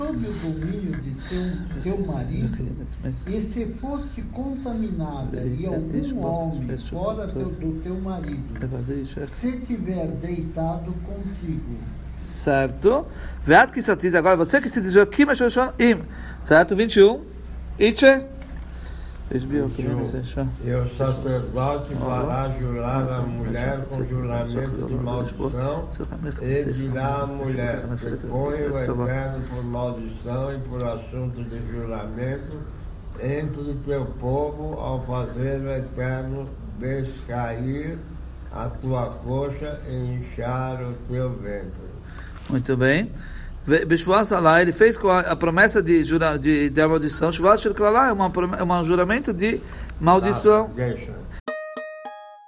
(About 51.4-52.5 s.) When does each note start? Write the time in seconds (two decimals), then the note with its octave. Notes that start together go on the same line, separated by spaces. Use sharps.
51.48 D#5
51.77 D#5
52.05 G#5